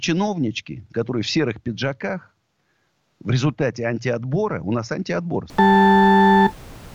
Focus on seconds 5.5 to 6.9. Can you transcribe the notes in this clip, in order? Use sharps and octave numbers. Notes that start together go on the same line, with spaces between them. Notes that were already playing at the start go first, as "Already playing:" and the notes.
G3 A5